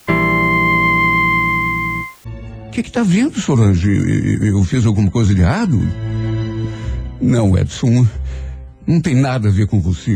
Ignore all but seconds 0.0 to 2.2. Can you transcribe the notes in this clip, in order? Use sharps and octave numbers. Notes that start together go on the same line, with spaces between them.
A#1 E3 G3 C6